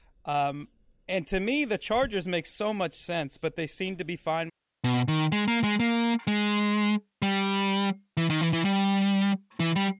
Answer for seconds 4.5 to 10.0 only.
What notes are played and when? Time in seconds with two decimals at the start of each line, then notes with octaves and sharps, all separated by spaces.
4.84 B2
5.08 D#3
5.32 G#3
5.48 A#3
5.64 G#3
5.80 A#3
6.27 G#3
7.22 G3
8.17 E3
8.30 D#3
8.41 E3
8.53 E3
8.65 G3
9.60 E3
9.76 G3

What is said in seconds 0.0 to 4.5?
Um, and to me, the Chargers make so much sense, but they seem to be fine